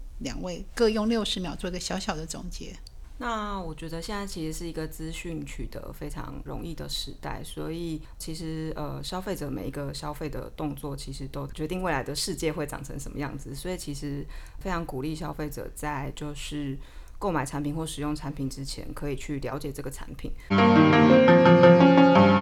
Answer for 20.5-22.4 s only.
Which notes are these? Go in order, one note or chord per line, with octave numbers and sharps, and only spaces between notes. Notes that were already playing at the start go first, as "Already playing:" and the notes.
Already playing: G2
A#3
D#3
A#3
C4
F3
F3
F3
C#4
C#4
G2